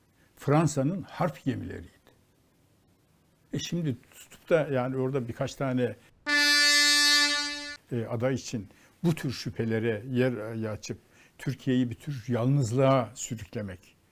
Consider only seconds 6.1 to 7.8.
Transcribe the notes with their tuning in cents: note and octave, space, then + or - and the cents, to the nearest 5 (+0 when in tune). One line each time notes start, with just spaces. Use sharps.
D4 -15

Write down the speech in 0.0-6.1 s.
Fransa'nın harp gemileriydi. E şimdi tutup da yani orada birkaç tane